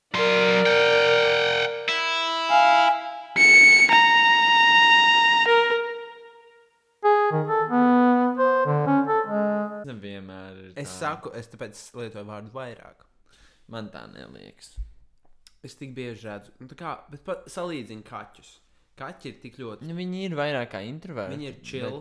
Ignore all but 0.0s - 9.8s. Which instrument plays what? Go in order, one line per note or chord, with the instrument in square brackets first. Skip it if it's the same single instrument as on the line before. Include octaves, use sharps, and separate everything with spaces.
[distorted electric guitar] F#3 C6 [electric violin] A#4 D5
[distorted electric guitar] F#5 G5
E4
[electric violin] F5 [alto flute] G#5
[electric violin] C#7
A#5
A#4
[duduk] G#4
D#3
A4
B3
C5
D3
C#4
A4
G#3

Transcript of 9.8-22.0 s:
nevienmēr ir. es tā. saku, es tāpēc lietoju vārdu vairāk. Man tā neliekas. Es tik bieži redzu, nu, tā kā, bet pa- salīdzinu kaķus. Kaķi ir tik ļoti. Nu, viņi ir vairāk kā introverti. Viņi ir chill,